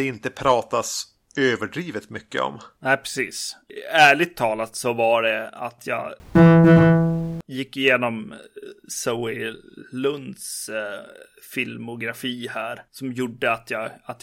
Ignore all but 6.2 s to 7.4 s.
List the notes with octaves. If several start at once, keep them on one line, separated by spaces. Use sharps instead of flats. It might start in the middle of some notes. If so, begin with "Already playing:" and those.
E3
E3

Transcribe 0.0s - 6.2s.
inte pratas överdrivet mycket om. Nej, precis. Ärligt talat så var det att jag